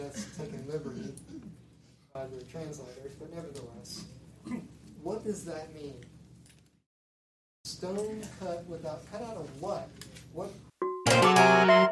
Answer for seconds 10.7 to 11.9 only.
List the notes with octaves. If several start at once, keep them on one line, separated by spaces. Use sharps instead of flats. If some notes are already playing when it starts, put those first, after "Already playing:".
F#4
A#2 A#3 C#4 C5
F#3 F#4 G#4 A4 D6
C3 A#4 G#5
E5 C6